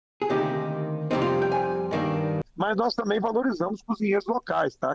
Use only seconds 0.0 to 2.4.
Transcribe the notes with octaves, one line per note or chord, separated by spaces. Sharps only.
G#4
D2 C3 D#3 A#3 D#4 G4
F2 C3 G3 C4 D#4
F4
G5
G#5
G2 D#3 G3 A#3 D4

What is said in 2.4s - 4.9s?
Mas nós também valorizamos cozinheiros locais, tá?